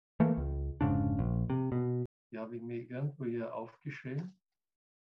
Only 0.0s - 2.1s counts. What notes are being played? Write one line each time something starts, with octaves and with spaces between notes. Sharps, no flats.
E3 A3 A#3
C#2
F1 G#2 C#3 D4
A#1
C3
B2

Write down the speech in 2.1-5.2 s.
Die habe ich mir irgendwo hier aufgeschrieben.